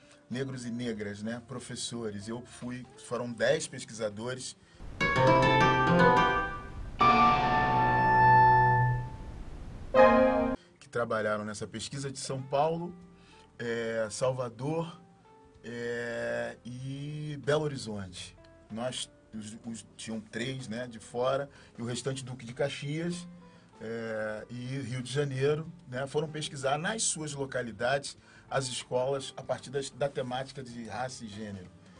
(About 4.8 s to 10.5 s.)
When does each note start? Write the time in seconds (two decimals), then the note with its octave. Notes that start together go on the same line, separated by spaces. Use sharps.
5.01 C#5
5.16 C3
5.27 E4
5.42 A4
5.60 G4
5.87 F3
5.99 B3
6.17 G4
7.01 B2 A#3 A4 F#5 D6
7.43 A5
9.94 A#3 C4 C5 D#5 G#5